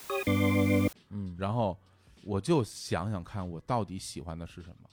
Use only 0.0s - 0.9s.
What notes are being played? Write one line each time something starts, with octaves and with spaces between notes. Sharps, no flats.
G4 C#5 D#6
G2 B3 D4 C6 D6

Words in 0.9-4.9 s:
嗯，然后我就想想看，我到底喜欢的是什么？